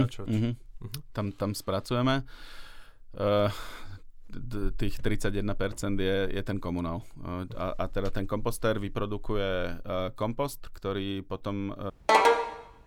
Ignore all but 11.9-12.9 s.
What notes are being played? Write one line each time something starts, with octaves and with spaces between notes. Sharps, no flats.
A3
G3
A#3